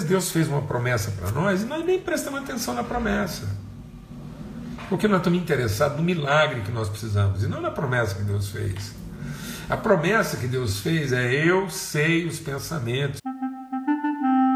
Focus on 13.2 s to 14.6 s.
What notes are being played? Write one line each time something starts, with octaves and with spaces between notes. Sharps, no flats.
C4
C4
C4
D4
D4
C4